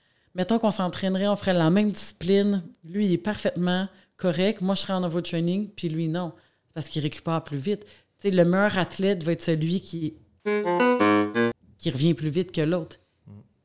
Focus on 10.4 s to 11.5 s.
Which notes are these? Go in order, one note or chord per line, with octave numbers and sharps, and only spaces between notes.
G#3
F3
B3
G#2
A#2